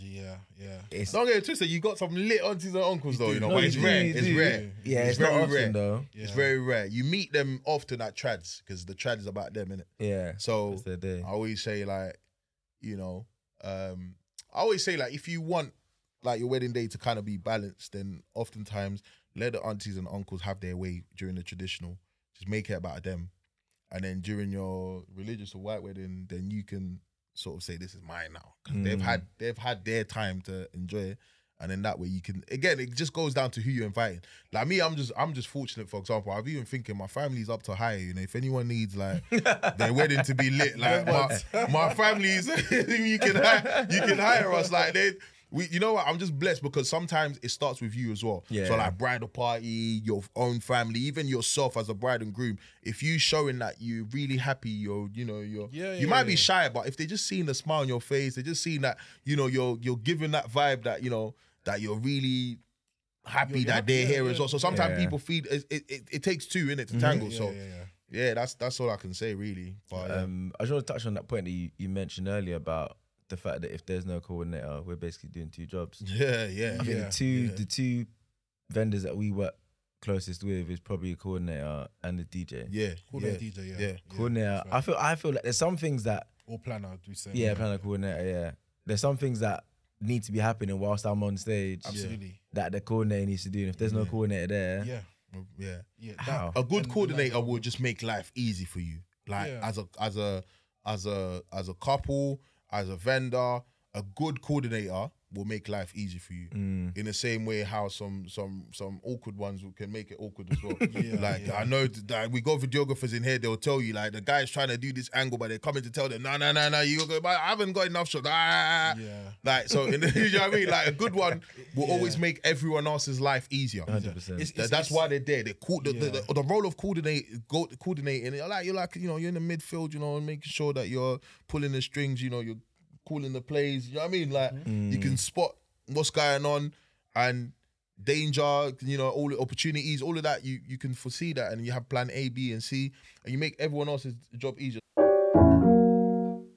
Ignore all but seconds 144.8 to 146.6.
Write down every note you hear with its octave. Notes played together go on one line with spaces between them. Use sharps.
F#4 G4 C#5 D5
A1 E2 C#4 E4
F#3 A#3